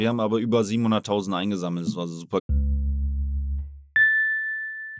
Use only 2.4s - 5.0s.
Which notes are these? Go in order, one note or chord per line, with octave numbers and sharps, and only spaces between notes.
C#2
A6